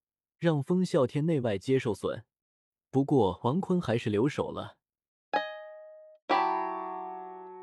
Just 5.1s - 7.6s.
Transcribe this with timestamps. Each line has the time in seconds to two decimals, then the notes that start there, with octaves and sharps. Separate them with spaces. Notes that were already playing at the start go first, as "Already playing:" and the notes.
5.33 D#5 G#5
6.29 F#3 E4 G4 A5 B5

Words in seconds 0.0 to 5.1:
让风啸天内外皆受损，不过王坤还是留手了，